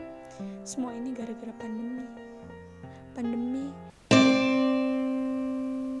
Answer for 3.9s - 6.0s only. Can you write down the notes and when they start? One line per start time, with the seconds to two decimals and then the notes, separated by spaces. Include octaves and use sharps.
4.11 C4 D5